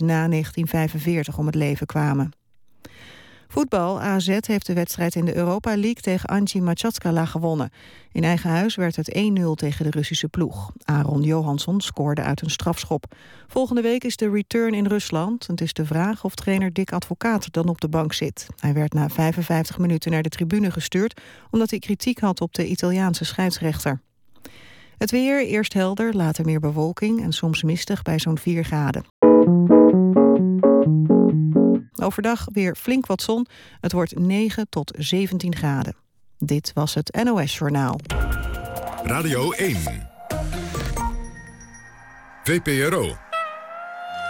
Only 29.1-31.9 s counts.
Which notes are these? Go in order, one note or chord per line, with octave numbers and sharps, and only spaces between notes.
A#3 D#4 G#4 B4
F3
A#3 D#4 G#4 B4
F#3
A#3 C#4 G#4 C#5
F#3
A#3 C#4 G#4 C#5
D#3
F#3 A#3 C#4 G#4
D#3
F#3 A#3 C#4 G#4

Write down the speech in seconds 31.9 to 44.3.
Overdag weer flink wat zon. Het wordt 9 tot 17 graden. Dit was het NOS Journaal. Radio 1. VPRO.